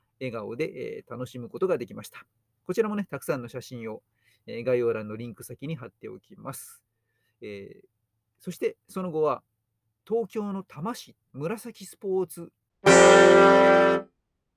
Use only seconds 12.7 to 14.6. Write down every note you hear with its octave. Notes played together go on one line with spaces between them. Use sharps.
F2 G3 G4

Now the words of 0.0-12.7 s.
笑顔で、え楽しむことができました。こちらもね、たくさんの写真を、え概要欄のリンク先に貼っておきます。えー、そしてその後は東京の多摩市紫スポーツ